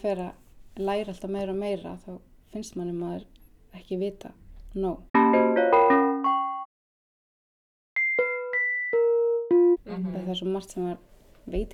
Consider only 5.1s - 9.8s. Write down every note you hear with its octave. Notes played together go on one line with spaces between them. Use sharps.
A#3 C#4 G4 A5 B5
F#4 C5 D#5
F4 C#5 F5
A#4 G5 B5
C#4
G5 C#6
C7
B4
B6
A#4
F4